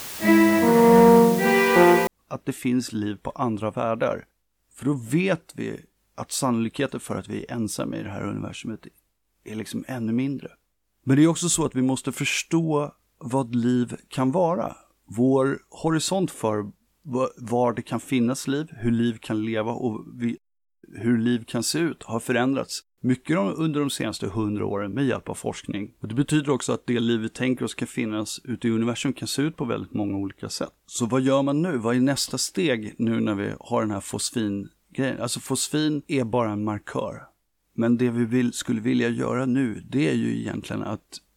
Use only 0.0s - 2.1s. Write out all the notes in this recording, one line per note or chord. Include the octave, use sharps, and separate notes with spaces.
G#2 G#3 E4
E3 F#3 A#3
A#3 G4 B4
F3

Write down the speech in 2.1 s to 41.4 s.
att det finns liv på andra världar. För då vet vi att sannolikheten för att vi är ensamma i det här universumet är liksom ännu mindre. Men det är också så att vi måste förstå vad liv kan vara. Vår horisont för var det kan finnas liv, hur liv kan leva och hur liv kan se ut har förändrats mycket under de senaste hundra åren med hjälp av forskning. Och det betyder också att det liv vi tänker oss kan finnas ute i universum kan se ut på väldigt många olika sätt. Så vad gör man nu? Vad är nästa steg nu när vi har den här fosfingrejen? Alltså fosfin är bara en markör. Men det vi vill, skulle vilja göra nu, det är ju egentligen att